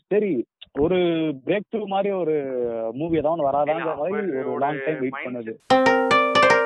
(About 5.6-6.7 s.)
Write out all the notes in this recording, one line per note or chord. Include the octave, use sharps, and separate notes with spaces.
C4
A#4
D5
D5
C5
A#4